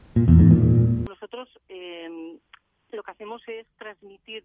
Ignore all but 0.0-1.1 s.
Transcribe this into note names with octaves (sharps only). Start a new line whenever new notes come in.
A#2
E2
G#2
A#2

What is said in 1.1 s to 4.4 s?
Nosotros em, lo que hacemos es transmitir